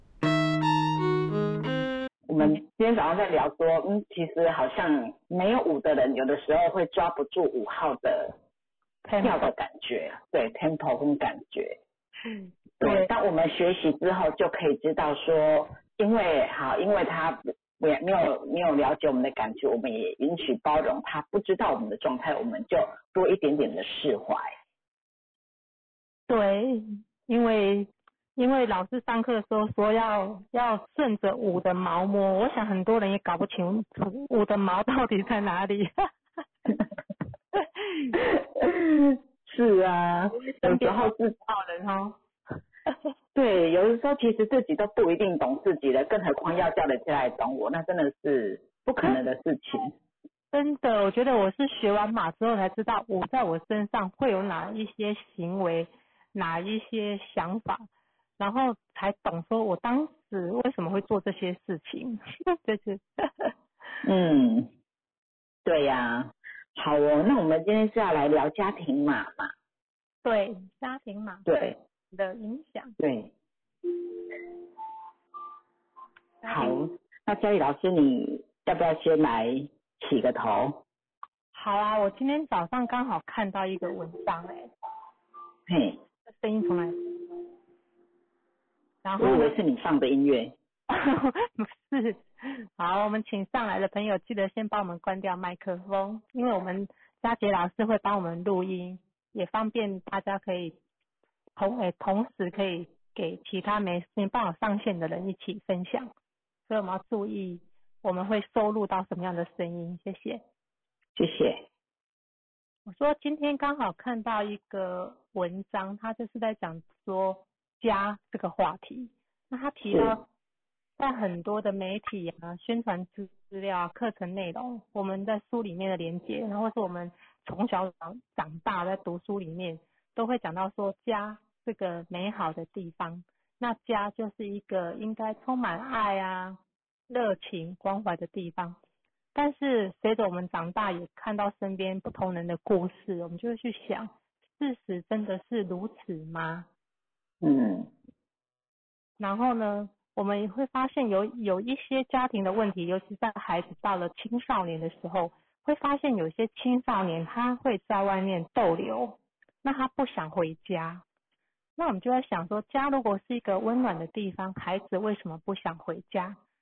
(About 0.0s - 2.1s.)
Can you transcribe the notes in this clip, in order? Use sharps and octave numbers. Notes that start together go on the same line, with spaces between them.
D#3 E5
A5 A#5
F#4
G#3
C4